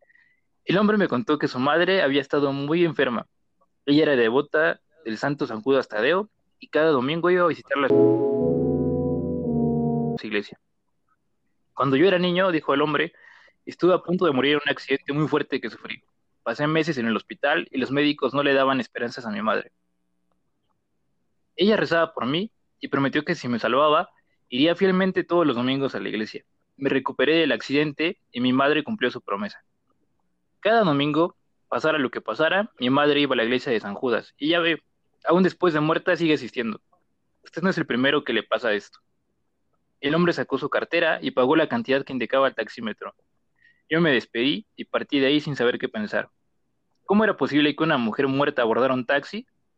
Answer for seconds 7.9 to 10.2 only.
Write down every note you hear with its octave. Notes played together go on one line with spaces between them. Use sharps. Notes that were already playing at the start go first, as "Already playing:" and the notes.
Already playing: B2 C#4 E4 G#4
F2 D3 G3 B3
D#2 D3 G3 A#3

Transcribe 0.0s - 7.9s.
El hombre me contó que su madre había estado muy enferma. Ella era devota del santo San Judas Tadeo y cada domingo iba a visitarla a